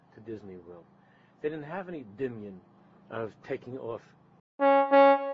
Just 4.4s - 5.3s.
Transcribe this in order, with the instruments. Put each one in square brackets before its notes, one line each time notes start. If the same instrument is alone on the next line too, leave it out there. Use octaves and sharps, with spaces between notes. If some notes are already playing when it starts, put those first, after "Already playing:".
[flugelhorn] C#4
C#4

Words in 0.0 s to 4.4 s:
to Disney World. They didn't have any dimion of taking off